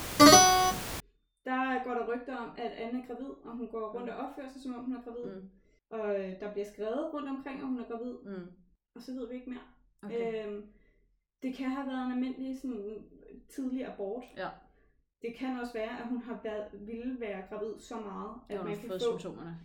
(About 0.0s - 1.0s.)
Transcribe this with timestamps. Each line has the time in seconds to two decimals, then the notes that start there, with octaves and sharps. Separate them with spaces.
0.20 D4
0.26 D#4
0.32 F#4